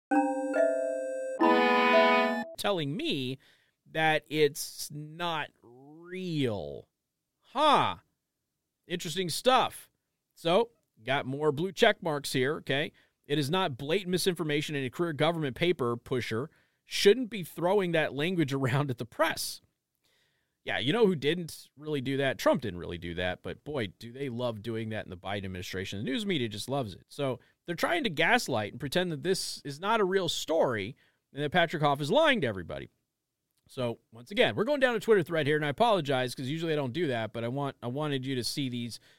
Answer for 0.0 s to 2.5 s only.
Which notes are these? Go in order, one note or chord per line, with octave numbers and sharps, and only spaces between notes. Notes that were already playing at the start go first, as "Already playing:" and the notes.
C#4 D4 C5 A#5
B4 D#5 E5
G#3 A#3 B3 E4 G#5 B5 A6
E5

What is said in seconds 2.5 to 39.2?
telling me that it's not real. Huh. Interesting stuff. So, got more blue check marks here, okay? It is not blatant misinformation and a career government paper pusher shouldn't be throwing that language around at the press. Yeah, you know who didn't really do that? Trump didn't really do that, but boy, do they love doing that in the Biden administration. The news media just loves it. So they're trying to gaslight and pretend that this is not a real story and that Patrick Hauf is lying to everybody. So once again, we're going down a Twitter thread here, and I apologize because usually I don't do that, but I want I wanted you to see these